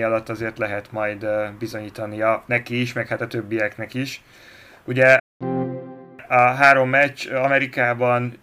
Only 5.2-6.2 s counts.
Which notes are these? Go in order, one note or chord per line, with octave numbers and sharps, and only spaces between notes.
C3 F3 C4 G4